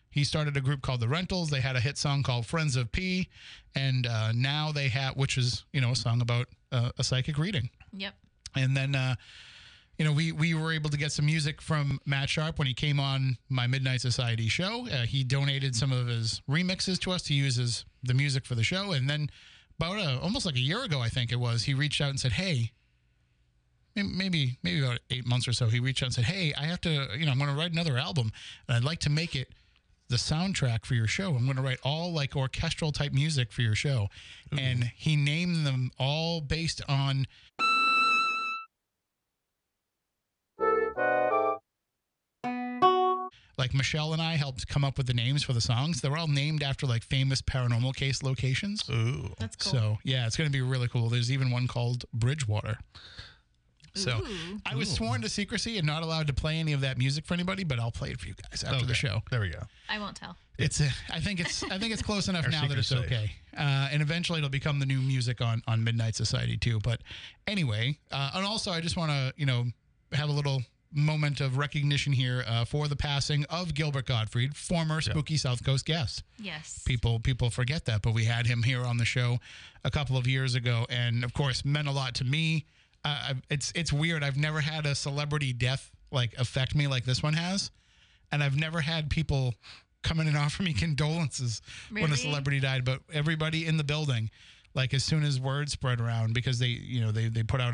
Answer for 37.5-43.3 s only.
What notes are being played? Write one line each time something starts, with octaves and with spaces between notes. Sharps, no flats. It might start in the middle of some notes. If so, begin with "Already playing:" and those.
E6
C2 A4
B2 D4 C5 D#5 F#5
G#2 A4 E5 G5 D6
B3
F#4